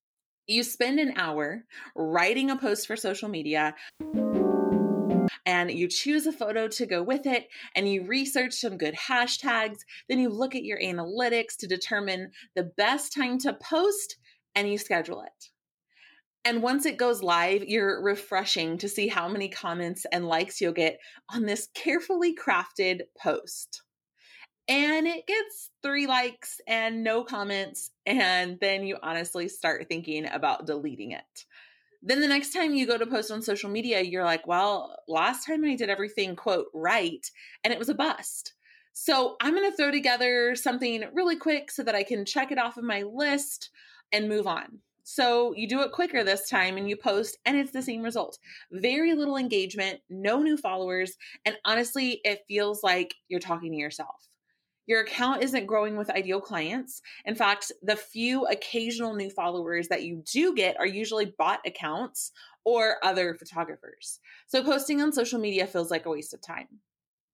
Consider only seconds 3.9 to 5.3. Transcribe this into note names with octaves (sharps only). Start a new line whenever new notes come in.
D#4
A3 C#4 C5 D#5
G3 D4 F#4 G4
C#4
F3 G#3
F3 F#3 B3 G4 F5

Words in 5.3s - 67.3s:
and you choose a photo to go with it and you research some good hashtags. Then you look at your analytics to determine the best time to post and you schedule it. And once it goes live, you're refreshing to see how many comments and likes you'll get on this carefully crafted post. And it gets three likes and no comments. And then you honestly start thinking about deleting it. Then the next time you go to post on social media, you're like, well, last time I did everything, quote, right, and it was a bust. So I'm going to throw together something really quick so that I can check it off of my list and move on. So you do it quicker this time and you post, and it's the same result. Very little engagement, no new followers, and honestly, it feels like you're talking to yourself. Your account isn't growing with ideal clients. In fact, the few occasional new followers that you do get are usually bot accounts or other photographers. So posting on social media feels like a waste of time.